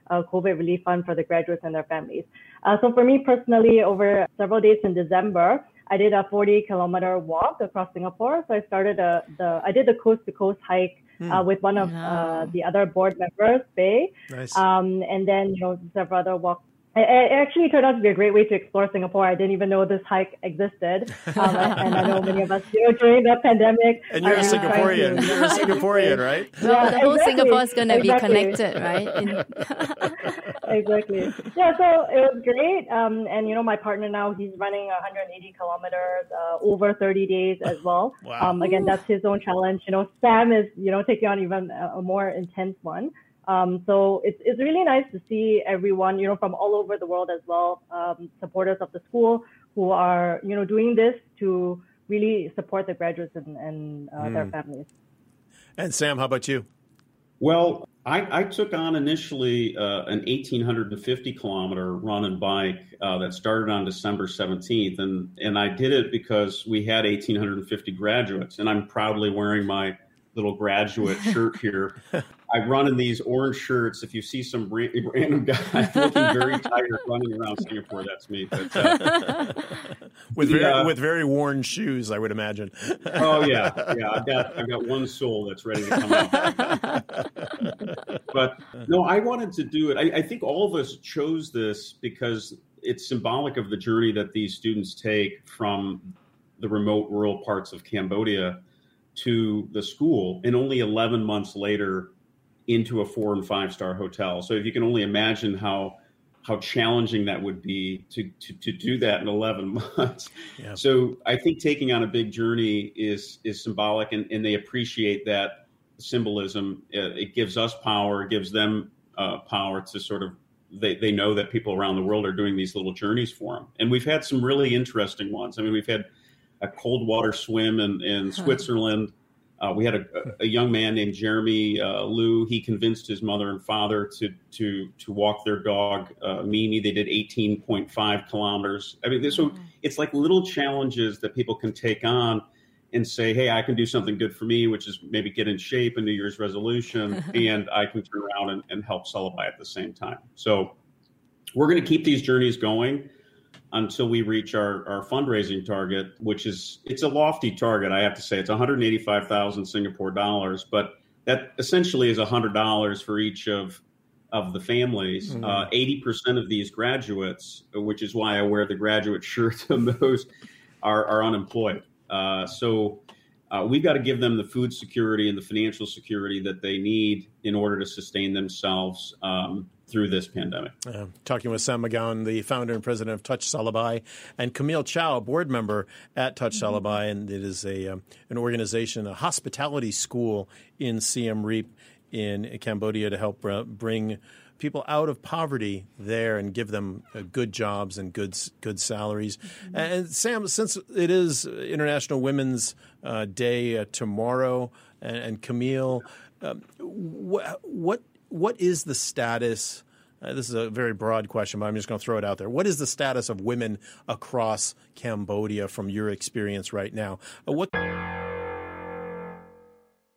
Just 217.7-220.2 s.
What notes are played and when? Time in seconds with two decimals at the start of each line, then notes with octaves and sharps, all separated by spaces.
217.73 F1 G#6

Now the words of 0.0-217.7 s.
uh, COVID relief fund for the graduates and their families. Uh, so for me personally, over several days in December, I did a 40 kilometer walk across Singapore. So I started a, the, I did the coast to coast hike uh, with one of uh, the other board members, Bay. Nice. Um, and then, you know, several other walks. It it actually turned out to be a great way to explore Singapore. I didn't even know this hike existed. Um, and I know many of us, you know, during the pandemic. And you're a Singaporean. to- You're a Singaporean, right? Well, Yeah, the whole exactly, Singapore is going to be connected, right? In- exactly. Yeah, so it was great. Um, and you know, my partner now, he's running 180 kilometers uh, over 30 days as well. Wow. Um, again, that's his own challenge. You know, Sam is, you know, taking on even a, a more intense one. Um, so it's, it's really nice to see everyone, you know, from all over the world as well, um, supporters of the school who are, you know, doing this to really support the graduates and, and uh, their families. And Sam, how about you? Well, I, I took on initially uh, an 1,850 kilometer run and bike uh, that started on December 17th. And, and I did it because we had 1,850 graduates. And I'm proudly wearing my little graduate shirt here. I run in these orange shirts. If you see some ra- random guy looking very tired running around Singapore, that's me. But, uh, With very, Yeah. with very worn shoes, I would imagine. Oh yeah, yeah. I've got I've got one sole that's ready to come out. but no, I wanted to do it. I, I think all of us chose this because it's symbolic of the journey that these students take from the remote rural parts of Cambodia to the school, and only 11 months later into a four and five star hotel. So if you can only imagine how how challenging that would be to, to, to do that in 11 months. Yeah. So I think taking on a big journey is is symbolic, and, and they appreciate that symbolism. Uh, It gives us power, it gives them uh, power to sort of. They, they know that people around the world are doing these little journeys for them, and we've had some really interesting ones. I mean, we've had a cold water swim in, in Switzerland. Uh, we had a, a young man named Jeremy uh, Liu. He convinced his mother and father to to to walk their dog uh, Mimi. They did 18.5 kilometers. I mean, so it's like little challenges that people can take on and say, "Hey, I can do something good for me," which is maybe get in shape, a New Year's resolution, and I can turn around and, and help Salabai at the same time. So we're going to keep these journeys going until we reach our, our fundraising target, which is it's a lofty target. I have to say it's 185,000 Singapore dollars, but that essentially is $100 for each of of the families. Uh, 80% of these graduates, which is why I wear the graduate shirt the most, are, are unemployed. Uh, so uh, we've got to give them the food security and the financial security that they need in order to sustain themselves um, through this pandemic. Uh, talking with Sam McGowan, the founder and president of Touch Salabai, and Camille Chow, board member at Touch Salabai, and it is a um, an organization, a hospitality school in Siem Reap in Cambodia to help uh, bring people out of poverty there and give them uh, good jobs and good good salaries. And Sam, since it is International Women's uh, Day uh, tomorrow, and, and Camille, um, wh- what what is the status? Uh, this is a very broad question, but I'm just going to throw it out there. What is the status of women across Cambodia from your experience right now? Uh, what